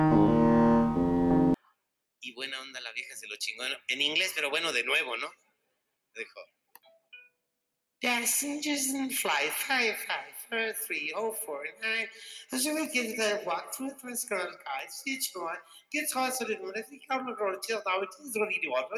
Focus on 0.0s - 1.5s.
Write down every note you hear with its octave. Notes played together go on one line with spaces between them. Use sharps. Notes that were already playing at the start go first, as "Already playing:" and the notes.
Already playing: D#3
A#2
G#2
A#2
F2
D#3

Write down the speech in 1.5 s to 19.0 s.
Y buena onda la vieja se lo chingó en inglés, pero bueno, de nuevo, ¿no? Dijo, Passengers in flight 5543049. As you will get the walk through the scroll guides, each one gets also the moon if you come roll till now it is really the water.